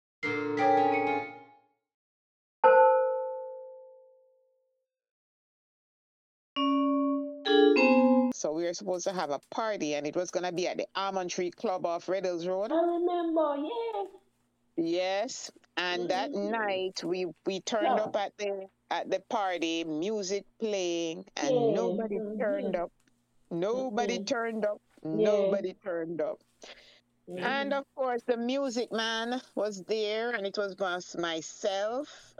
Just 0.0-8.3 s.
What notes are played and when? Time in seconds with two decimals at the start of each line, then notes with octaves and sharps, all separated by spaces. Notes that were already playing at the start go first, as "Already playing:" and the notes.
0.23 A#2 D3 A#4 C7
0.57 G#4 A#4 C#5 D5 G5 B6
0.77 C#4
0.92 G#5 C#7
1.07 F4
2.64 A#4 C5 A5
6.56 C#4 D5
7.45 D4 F4 G#4 A4 G5
7.76 B3 C4 C5 G#5 A#5